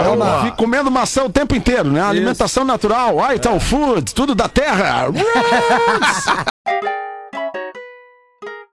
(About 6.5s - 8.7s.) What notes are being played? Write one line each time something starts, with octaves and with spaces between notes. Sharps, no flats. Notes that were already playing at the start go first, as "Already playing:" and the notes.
G4 D#5 F5 G5
G#4 A#4 D5 G5
C#4 E5 B5
D#4 F#4 C#5
B4
G#4 A#4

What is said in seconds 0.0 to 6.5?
Eu fico comendo maçã o tempo inteiro, né? Alimentação natural. Ah, então, food, tudo da terra.